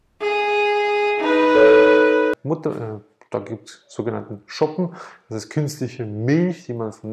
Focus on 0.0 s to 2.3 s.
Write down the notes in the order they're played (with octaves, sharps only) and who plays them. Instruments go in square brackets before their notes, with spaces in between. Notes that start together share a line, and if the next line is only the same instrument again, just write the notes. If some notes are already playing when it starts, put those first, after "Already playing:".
[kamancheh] G#4
D#4 B4
[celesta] A4 C#5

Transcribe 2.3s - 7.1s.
Mutter, äh, da gibt es sogenannten Shoppen. Das ist künstliche Milch, die man von